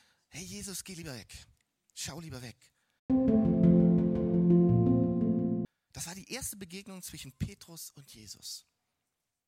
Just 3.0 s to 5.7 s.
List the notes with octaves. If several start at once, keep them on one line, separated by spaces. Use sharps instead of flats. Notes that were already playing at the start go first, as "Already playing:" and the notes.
C4
A3
F3
F3
F3
F3
F3
F3
F4
A#2
C4
C4
A3
A3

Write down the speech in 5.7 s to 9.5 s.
Das war die erste Begegnung zwischen Petrus und Jesus.